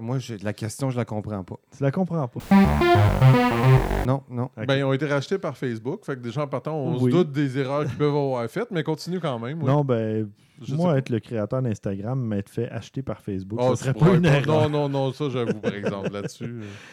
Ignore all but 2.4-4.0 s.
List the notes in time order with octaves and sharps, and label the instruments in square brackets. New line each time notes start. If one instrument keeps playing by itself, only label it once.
[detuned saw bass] G3
D2
F4
G#2
G1
C3
B3
A#2
C3
F#1
G1